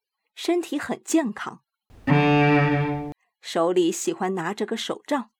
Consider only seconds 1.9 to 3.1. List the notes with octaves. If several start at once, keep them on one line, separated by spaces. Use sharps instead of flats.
D3